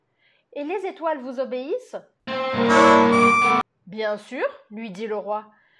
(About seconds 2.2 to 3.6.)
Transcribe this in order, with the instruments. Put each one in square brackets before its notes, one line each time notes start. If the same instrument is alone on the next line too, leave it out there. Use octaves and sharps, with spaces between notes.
[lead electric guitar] C4
G2 A#3
[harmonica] D4 E4 C#5
D6
[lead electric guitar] A3 B3